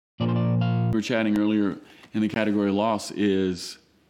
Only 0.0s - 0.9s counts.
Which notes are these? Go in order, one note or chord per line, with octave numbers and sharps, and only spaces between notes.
A#2 F3 A#3 D5
C5
D5
F5